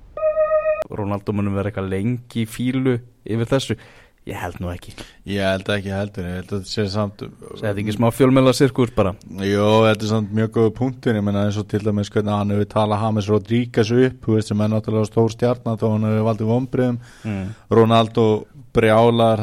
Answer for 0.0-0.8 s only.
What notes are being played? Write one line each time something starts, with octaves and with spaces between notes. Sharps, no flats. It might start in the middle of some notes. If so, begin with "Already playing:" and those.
D#5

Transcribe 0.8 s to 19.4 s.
Ronaldo munum vera eitthvað lengi fílu yfir þessu. Ég held nú ekki. Ég held ekki heldur ég held að þetta sé samt segði ekki smá fjölmjöla sirkus bara. Jó, þetta er samt mjög góð punktur ég menna eins og til dæmis hvernig hann hefur talað Hames Rodríguez upp, þú veist sem er náttúrulega stór stjarnar þá hann hefur valdið vombriðum mm. Ronaldo brjálar